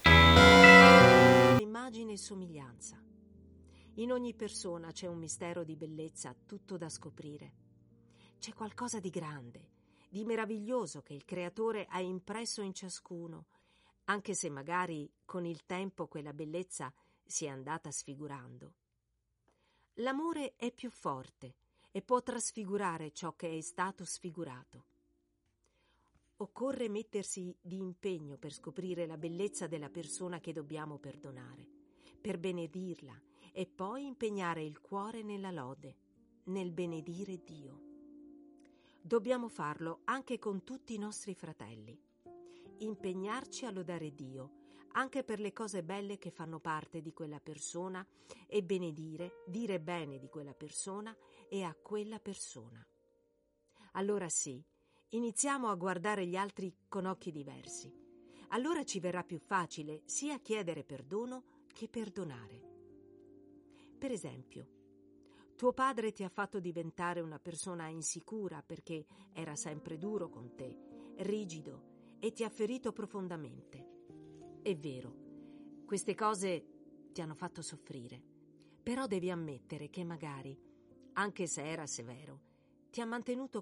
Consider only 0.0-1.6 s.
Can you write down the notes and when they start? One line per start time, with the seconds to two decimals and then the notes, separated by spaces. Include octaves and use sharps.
0.06 E2 C#3 E4
0.36 F#2 B4 F5
0.64 F#3 E5
0.81 C4 G4
1.00 B2